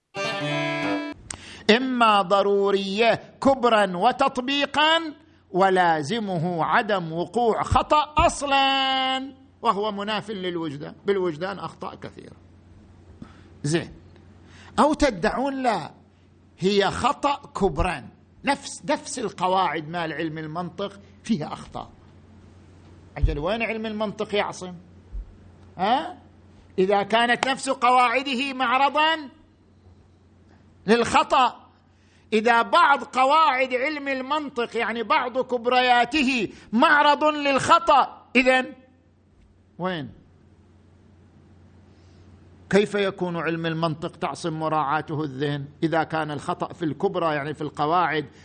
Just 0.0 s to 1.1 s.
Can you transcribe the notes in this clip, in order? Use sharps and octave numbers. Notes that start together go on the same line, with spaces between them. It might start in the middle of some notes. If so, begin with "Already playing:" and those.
G3 G4
A3
G3
D3
E4
G2